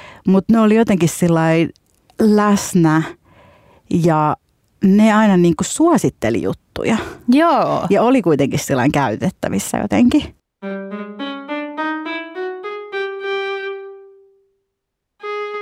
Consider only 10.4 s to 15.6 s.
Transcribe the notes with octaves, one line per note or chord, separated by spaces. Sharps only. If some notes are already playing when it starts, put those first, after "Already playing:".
G3
G#3
C#4
D4
D#4
E4
F#4
G#4
G4
G4
G#4